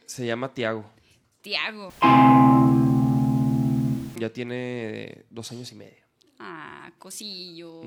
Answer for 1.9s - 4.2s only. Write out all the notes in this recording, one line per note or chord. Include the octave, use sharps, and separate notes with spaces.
D2 C3 C4 E4 G#5 C6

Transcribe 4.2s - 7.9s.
Ya tiene dos años y medio. Ah, cosillo.